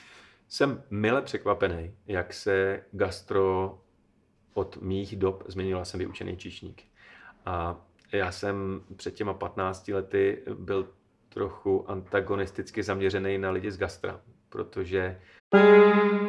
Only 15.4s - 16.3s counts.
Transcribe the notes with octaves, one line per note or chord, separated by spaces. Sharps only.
G3 G#3 G#4 F6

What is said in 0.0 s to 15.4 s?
Jsem mile překvapený, jak se gastro od mých dob změnila. Jsem vyučený číšník. A já jsem před těma 15 lety byl trochu antagonisticky zaměřený na lidi z gastra, protože